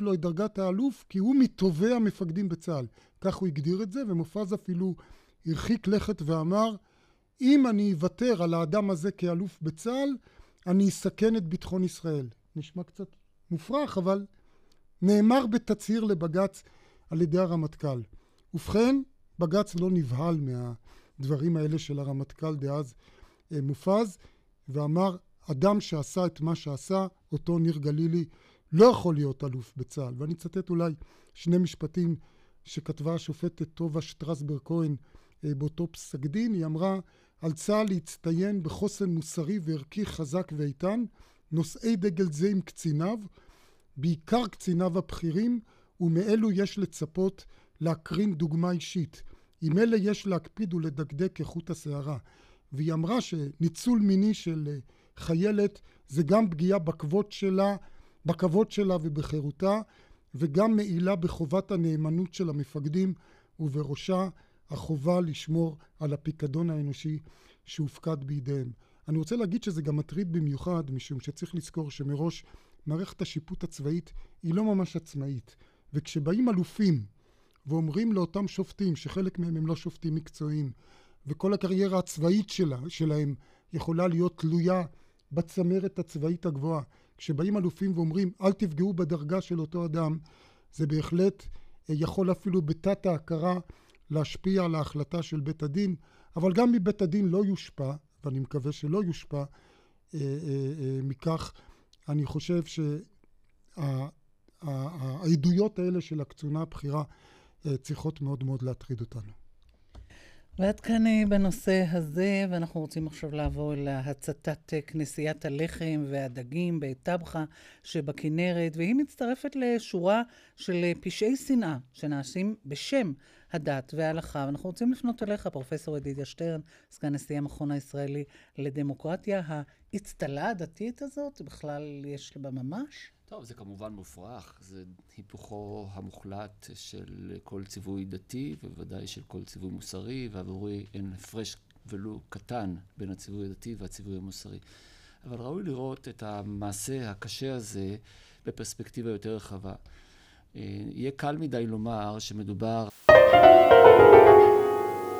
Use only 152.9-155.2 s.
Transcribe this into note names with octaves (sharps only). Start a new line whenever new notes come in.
D#5
C5 D5
F5
E5 F#5
A#4 C5
A4 B4
G#4 A#4
G4 A4
F#4 G#4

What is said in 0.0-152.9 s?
לו את דרגת האלוף כי הוא מטובי המפקדים בצה"ל. כך הוא הגדיר את זה, ומופז אפילו הרחיק לכת ואמר, אם אני אוותר על האדם הזה כאלוף בצה"ל, אני אסכן את ביטחון ישראל. נשמע קצת מופרך, אבל נאמר בתצהיר לבג"ץ על ידי הרמטכ"ל. ובכן, בג"ץ לא נבהל מהדברים האלה של הרמטכ"ל דאז אה, מופז, ואמר, אדם שעשה את מה שעשה, אותו ניר גלילי, לא יכול להיות אלוף בצה"ל. ואני אצטט אולי שני משפטים שכתבה השופטת טובה שטרסברג כהן אה, באותו פסק דין. היא אמרה, על צה"ל להצטיין בחוסן מוסרי וערכי חזק ואיתן, נושאי דגל זה עם קציניו, בעיקר קציניו הבכירים, ומאלו יש לצפות להקרין דוגמה אישית. עם אלה יש להקפיד ולדקדק כחוט השערה. והיא אמרה שניצול מיני של אה, חיילת זה גם פגיעה בכבוד שלה, בכבוד שלה ובחירותה, וגם מעילה בחובת הנאמנות של המפקדים, ובראשה החובה לשמור על הפיקדון האנושי שהופקד בידיהם. אני רוצה להגיד שזה גם מטריד במיוחד, משום שצריך לזכור שמראש מערכת השיפוט הצבאית היא לא ממש עצמאית. וכשבאים אלופים ואומרים לאותם שופטים, שחלק מהם הם לא שופטים מקצועיים, וכל הקריירה הצבאית שלה, שלהם יכולה להיות תלויה בצמרת הצבאית הגבוהה. כשבאים אלופים ואומרים אל תפגעו בדרגה של אותו אדם, זה בהחלט אה, יכול אפילו בתת ההכרה להשפיע על ההחלטה של בית הדין, אבל גם מבית הדין לא יושפע, ואני מקווה שלא יושפע אה, אה, מכך, אני חושב שהעדויות האלה של הקצונה הבכירה צריכות מאוד מאוד להטריד אותנו. ועד כאן אה, בנושא הזה, ואנחנו רוצים עכשיו לעבור להצתת אה, כנסיית הלחם והדגים בטבחה שבכנרת, והיא מצטרפת לשורה של אה, פשעי שנאה שנעשים בשם הדת וההלכה. ואנחנו רוצים לפנות אליך, פרופ' ידידיה שטרן, סגן נשיא המכון הישראלי לדמוקרטיה. האצטלה הדתית הזאת, בכלל יש בה ממש? טוב, זה כמובן מופרך, זה היפוכו המוחלט של כל ציווי דתי, ובוודאי של כל ציווי מוסרי, ועבורי אין הפרש ולו קטן בין הציווי הדתי והציווי המוסרי. אבל ראוי לראות את המעשה הקשה הזה בפרספקטיבה יותר רחבה. אה, יהיה קל מדי לומר שמדובר